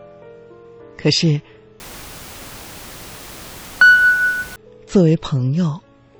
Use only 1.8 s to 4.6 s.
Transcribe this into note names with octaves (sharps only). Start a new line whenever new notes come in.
F#6